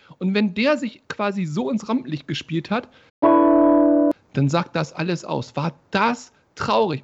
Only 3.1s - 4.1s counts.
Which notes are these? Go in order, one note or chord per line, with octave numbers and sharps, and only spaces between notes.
D4 E4 B4 C#6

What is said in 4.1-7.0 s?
dann sagt das alles aus. War das traurig?